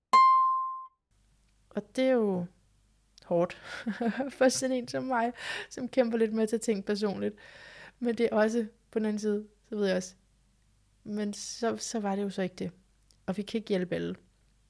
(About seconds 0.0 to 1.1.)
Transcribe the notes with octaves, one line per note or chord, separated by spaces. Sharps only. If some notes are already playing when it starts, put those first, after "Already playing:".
C6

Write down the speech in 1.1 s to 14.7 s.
Og det er jo hårdt for sådan en som mig, som kæmper lidt med til ting personligt. Men det er også, på den anden side, så ved jeg også, men så, så var det jo så ikke det. Og vi kan ikke hjælpe alle.